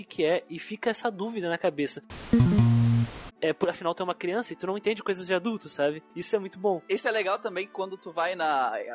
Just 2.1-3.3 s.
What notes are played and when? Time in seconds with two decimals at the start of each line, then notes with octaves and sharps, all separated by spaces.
2.33 A#3
2.39 B2
2.45 F3
2.52 G#3
2.58 A#2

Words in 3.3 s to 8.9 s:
É, por afinal tu é uma criança e tu não entende coisas de adulto, sabe? Isso é muito bom. Isso é legal também quando tu vai na